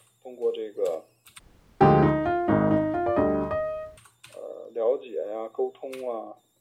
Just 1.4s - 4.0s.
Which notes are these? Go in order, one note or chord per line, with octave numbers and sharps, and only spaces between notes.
D2 D3 F3 G#3 G4
D#4
F4
G#1 G#2 D#3 G#3 D#4
D#4
F4
D5
D2 D3 G3 D#5
D#5